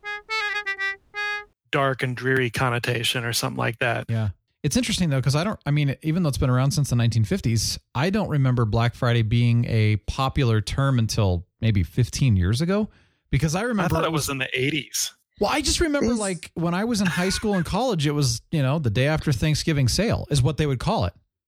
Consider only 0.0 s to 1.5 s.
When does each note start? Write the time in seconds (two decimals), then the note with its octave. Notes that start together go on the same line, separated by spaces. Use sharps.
0.05 G#4
0.30 A4
0.41 G#4
0.49 G4
0.54 G#4
0.66 G4
0.79 G4
1.15 G#4